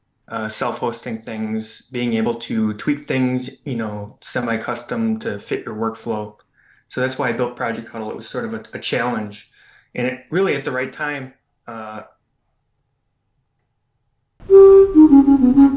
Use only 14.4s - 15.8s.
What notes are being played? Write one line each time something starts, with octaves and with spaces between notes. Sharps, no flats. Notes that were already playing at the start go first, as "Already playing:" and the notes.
G4
D#4
C#4
C#4
B3
C#4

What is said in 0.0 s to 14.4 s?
uh, self-hosting things being able to tweak things you know semi-custom to fit your workflow. So that's why i built project huddle. It was sort of a, a challenge. And it really at the right time uh,